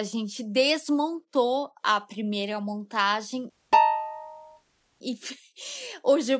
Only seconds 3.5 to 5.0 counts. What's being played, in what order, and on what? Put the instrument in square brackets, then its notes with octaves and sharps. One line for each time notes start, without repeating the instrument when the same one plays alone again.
[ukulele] D#5 A5 A#5